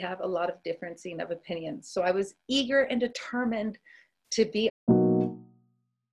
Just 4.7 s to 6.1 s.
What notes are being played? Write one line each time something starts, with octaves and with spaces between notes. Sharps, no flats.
B2 F#3 A#3 D#4 F#4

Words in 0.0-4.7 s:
have a lot of differencing of opinions. So I was eager and determined to be